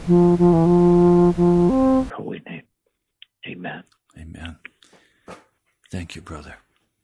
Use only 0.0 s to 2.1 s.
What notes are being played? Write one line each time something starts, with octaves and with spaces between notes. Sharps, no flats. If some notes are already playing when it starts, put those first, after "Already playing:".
F3
F3
E3
F3
F3
C4